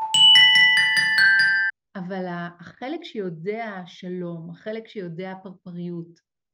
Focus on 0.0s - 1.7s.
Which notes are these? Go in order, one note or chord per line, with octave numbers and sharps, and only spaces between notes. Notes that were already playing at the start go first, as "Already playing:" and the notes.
Already playing: A5
F#7
B6
B6
A6
A6
G6
A6